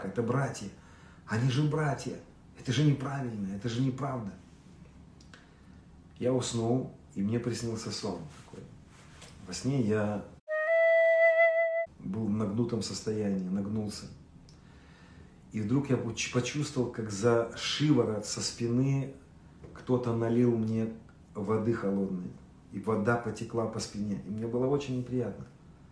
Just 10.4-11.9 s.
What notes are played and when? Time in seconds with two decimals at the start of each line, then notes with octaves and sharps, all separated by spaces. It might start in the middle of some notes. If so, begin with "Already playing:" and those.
10.48 D#5
10.67 E5